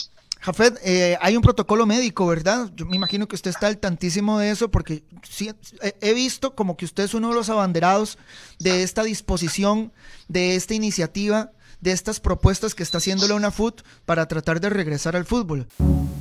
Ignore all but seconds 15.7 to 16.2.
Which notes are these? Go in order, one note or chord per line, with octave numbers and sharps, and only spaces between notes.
D2 C#3 F#3